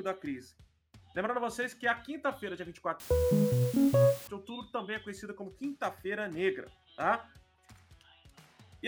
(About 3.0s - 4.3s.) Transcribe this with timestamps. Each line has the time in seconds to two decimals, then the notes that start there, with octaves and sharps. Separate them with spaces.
3.11 D#2 B4
3.31 D#3 G#3
3.52 B2
3.74 A#3 C#4
3.93 B2 C#5